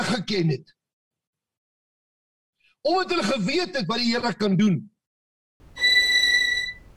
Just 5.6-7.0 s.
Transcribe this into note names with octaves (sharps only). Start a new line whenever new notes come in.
B6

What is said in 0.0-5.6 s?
geken het omdat hulle geweet het wat die Here kan doen.